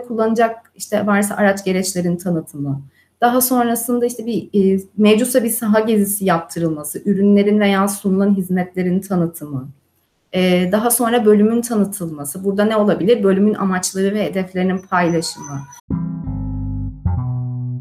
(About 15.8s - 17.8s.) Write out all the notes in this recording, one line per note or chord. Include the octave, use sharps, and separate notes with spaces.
E3 G3 C4
G1 C4
F2 F3 F#3
B2